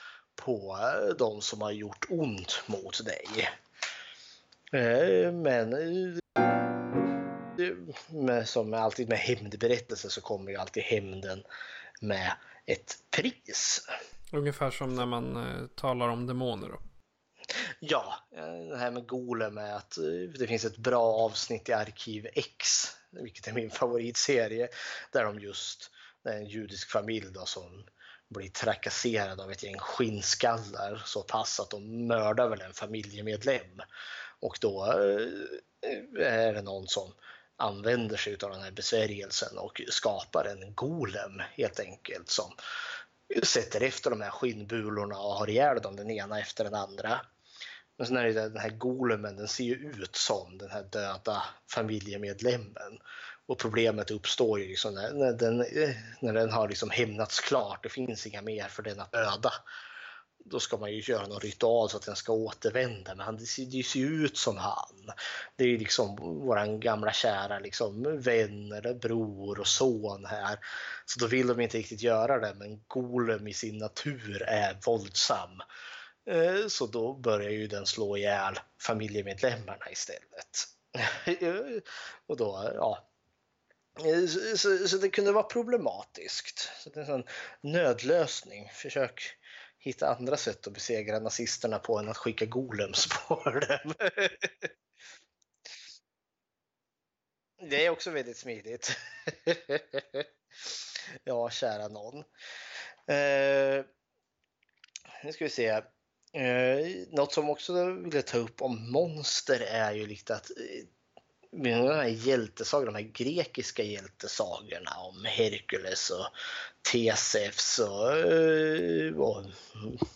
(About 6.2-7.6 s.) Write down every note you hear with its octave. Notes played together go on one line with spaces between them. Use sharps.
A#2 F#3 B3 D4 F5 G5
C#3 F#3 A#3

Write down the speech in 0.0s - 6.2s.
på eh, de som har gjort ont mot dig. Men,